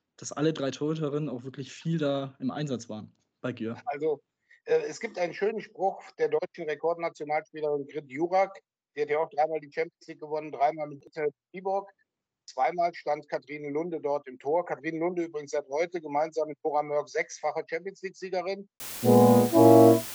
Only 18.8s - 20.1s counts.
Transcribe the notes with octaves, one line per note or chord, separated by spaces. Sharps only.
A#2 G#3 B3
A#2 A#3 C#4 E4